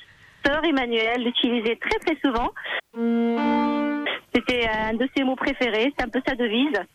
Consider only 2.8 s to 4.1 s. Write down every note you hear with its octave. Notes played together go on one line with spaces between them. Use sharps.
A#3
D4